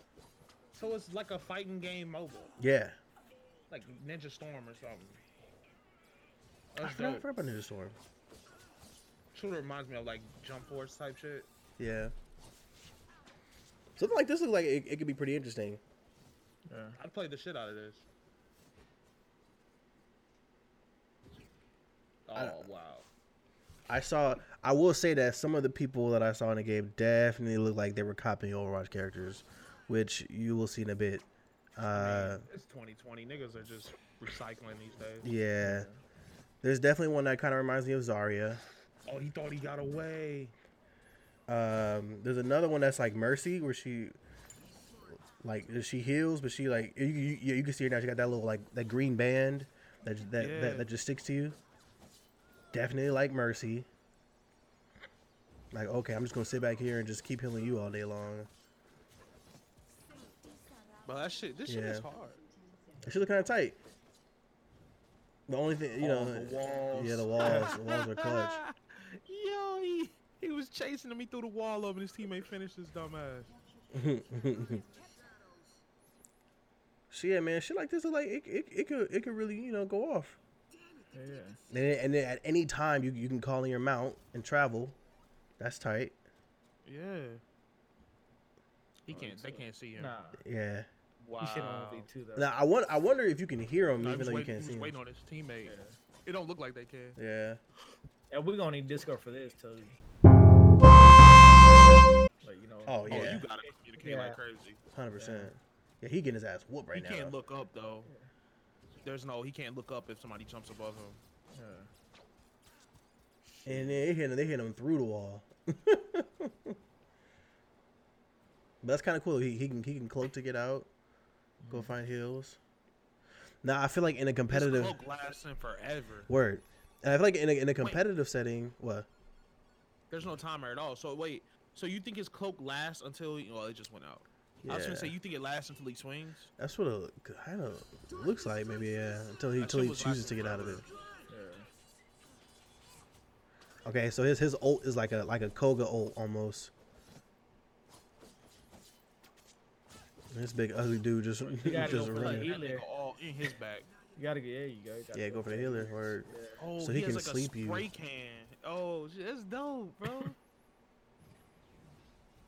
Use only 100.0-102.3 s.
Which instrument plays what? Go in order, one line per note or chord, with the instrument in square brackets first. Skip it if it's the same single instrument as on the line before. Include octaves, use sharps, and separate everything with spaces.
[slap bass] F2 G#2 C3
[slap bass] C#2 A#2 F3 [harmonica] C5
[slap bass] C2 F3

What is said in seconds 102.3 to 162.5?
Like you know. Oh Oh, yeah. you gotta communicate Yeah. like crazy. Hundred percent. Yeah, he getting his ass whooped right he now. He can't look up though. There's no. He can't look up if somebody jumps above him. Yeah. And they hit him. They hit him through the wall. but that's kind of cool. He, he can he can cloak to get out, go mm-hmm. find heals. Now I feel like in a competitive This cloak lasting forever. word, and I feel like in a, in a competitive setting, what? There's no timer at all. So wait, so you think his cloak lasts until? Well, it just went out. Yeah. I was gonna say you think it lasts until he swings. That's what it kind of looks like. Maybe yeah, until he until he chooses to get out of it. Forever. Okay, so his his ult is like a like a Koga ult almost. This big ugly dude just gotta just go for the running. heat. That all in his back. You gotta get there. You go. You gotta Yeah, go for the healer. Or Oh, So he, he has can like sleep a you. spray can. Oh, that's dope, bro.